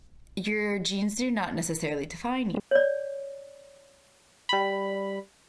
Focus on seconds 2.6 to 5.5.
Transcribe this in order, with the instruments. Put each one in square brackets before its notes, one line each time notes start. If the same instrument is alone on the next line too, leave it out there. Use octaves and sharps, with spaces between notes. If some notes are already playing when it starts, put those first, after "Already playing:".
[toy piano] C#5 D5
[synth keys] G3 B5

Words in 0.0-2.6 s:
your genes do not necessarily define you.